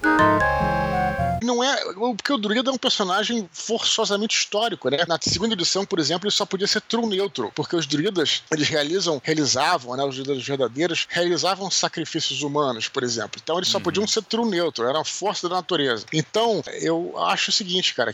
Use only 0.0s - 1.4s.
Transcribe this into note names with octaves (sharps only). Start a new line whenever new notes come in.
A#3 D#4 G#4 C#5 F#6
G#2 F3 A4 A#4 D#5 E5 C6 A6
C#2 C5 C#5 G5 G#5 G#6
C#2 E3 G#3
F#5
E2 B2 F3 F5